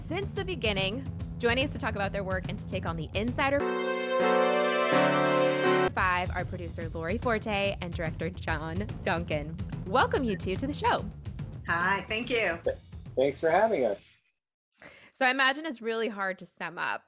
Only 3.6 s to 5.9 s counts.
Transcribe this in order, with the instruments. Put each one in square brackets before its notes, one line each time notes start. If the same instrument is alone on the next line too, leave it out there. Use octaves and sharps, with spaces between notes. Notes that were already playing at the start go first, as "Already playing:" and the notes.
Already playing: [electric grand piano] F#3 B3 F#4 A4 [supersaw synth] C5
[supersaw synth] C5
[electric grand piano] F#3 B3 F#4 A4 [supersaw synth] D5
[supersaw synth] E5
[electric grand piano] D3 F#3 C4 F#4 [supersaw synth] C5
[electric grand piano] D3 F#3 C4 F#4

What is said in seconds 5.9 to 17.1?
Five are producer Lori Forte and director John Donkin. Welcome, you two, to the show. Hi, thank you. Thanks for having us. So, I imagine it's really hard to sum up,